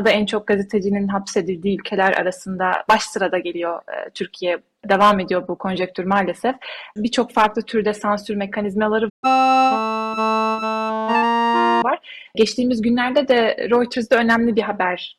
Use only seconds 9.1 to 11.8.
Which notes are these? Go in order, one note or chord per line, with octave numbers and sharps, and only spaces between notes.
C4 E6
A3
A3
A3
A#3 A#5
A5
A#5
F4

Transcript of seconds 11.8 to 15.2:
var. Geçtiğimiz günlerde de Reuters'da önemli bir haber